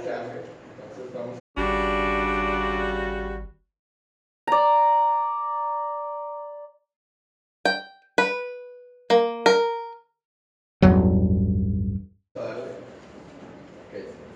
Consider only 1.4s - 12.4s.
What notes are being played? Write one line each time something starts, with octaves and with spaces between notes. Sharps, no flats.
G#1 C#3 G3 D4 F#4
D5 A#5
G5
B4
A#3
A#4
A1 E2 G2 F#3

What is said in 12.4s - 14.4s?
a darle. Okay.